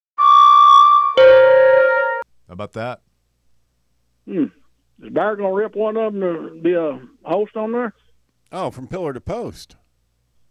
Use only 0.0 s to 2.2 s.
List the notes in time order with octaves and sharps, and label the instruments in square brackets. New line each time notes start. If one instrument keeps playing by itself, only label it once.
[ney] C#6 [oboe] D6
[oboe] A#4 [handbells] C5 [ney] C#5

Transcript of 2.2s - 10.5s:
How about that? Hmm. Is Barrett going to rip one of them to be a host on there? Oh, from pillar to post.